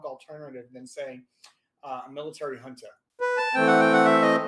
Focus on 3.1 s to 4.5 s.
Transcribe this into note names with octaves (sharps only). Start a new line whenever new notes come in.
B4
A5
E3 A3 C4 G5
F#5
G5
F#5
E5
D#5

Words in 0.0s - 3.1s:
alternative than say uh, a military junta